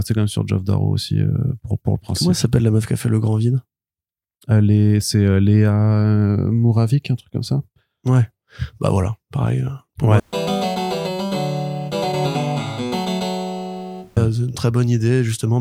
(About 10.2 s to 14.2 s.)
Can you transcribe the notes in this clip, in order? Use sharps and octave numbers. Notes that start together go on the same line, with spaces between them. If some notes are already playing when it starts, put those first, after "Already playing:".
E3 G3
G3 B3
F#3 A3
F#3 A3
E3 G3
F#3
G3
D3 F#3
E3 G3
D3 F#3
D3 F#3
C#3 E3
B2 D3
A2 C#3
B2
F#3 A3
F#3 A3
F#3 A3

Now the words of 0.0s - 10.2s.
rester quand même sur Geoff Darrow aussi, euh, pour, pour le principe. Comment s'appelle la meuf qui a fait le grand vide? Est- c'est euh, Léa euh, Mouravik, un truc comme ça. Ouais. Bah voilà, pareil. euh, Pour Ouais.